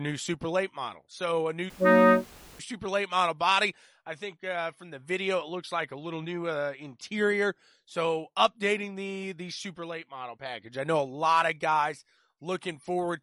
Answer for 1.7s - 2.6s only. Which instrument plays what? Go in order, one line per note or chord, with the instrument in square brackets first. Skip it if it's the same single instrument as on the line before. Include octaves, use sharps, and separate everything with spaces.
[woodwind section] F#3 A#3 D#4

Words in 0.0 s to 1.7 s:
new super late model. So a new